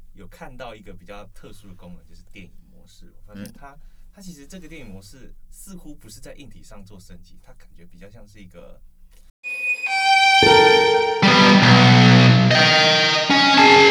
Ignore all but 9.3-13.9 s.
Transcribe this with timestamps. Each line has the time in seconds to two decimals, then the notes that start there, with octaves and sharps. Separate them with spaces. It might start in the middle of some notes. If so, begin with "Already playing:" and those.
9.45 D#7
9.88 G5
10.43 A4 A#4
11.23 G3 B3
11.62 B1
12.51 D#5 G5
13.30 C#4
13.58 G#4 A5